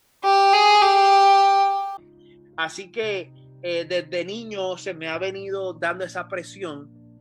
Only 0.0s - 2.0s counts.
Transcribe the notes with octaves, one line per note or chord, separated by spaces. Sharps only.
G4
G#4
G4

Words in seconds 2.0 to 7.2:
Así que desde niño se me ha venido dando esa presión.